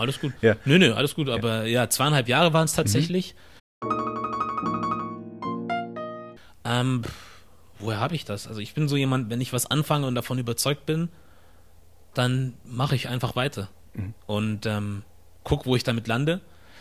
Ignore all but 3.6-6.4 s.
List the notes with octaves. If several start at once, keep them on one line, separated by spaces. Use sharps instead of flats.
A#2 A3 D#4 A4 C#6
D#6
C#6
D#6
C#6
D#6
C#6
D#6
C#6
D#6
A2 F3 A#3 D#4 C#6
D#6
C#6
D#6
C#6
A#2 F3 A#3 C#4 C6
F5
D#5